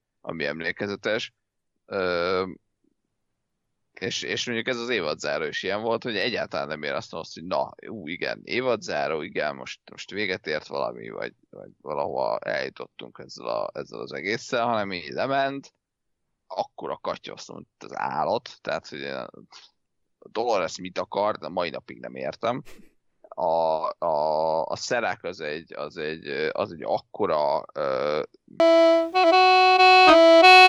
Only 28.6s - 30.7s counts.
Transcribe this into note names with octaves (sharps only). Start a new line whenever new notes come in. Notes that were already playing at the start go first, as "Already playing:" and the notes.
Already playing: E4
F#4
E4
F#4
F#4
D#4
E4
F#4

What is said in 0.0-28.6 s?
ami emlékezetes. Ö, és, és mondjuk ez az évadzáró is ilyen volt, hogy egyáltalán nem éreztem azt, hogy na, ú, igen, évadzáró, igen, most, most véget ért valami, vagy, vagy valahova eljutottunk ezzel, a, ezzel az egésszel, hanem így lement, akkor a katyasztom, mint az állat, tehát hogy a Dolores mit akar, de mai napig nem értem. A, a, a szerák az egy, az egy, az egy akkora, ö,